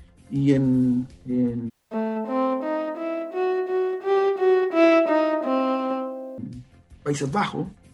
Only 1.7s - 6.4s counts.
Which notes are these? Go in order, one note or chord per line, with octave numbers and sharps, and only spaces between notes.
A3
C4
D#4
E4
F#4
F#4
G4
F#4
E4
D#4
C4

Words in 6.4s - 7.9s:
Países Bajos,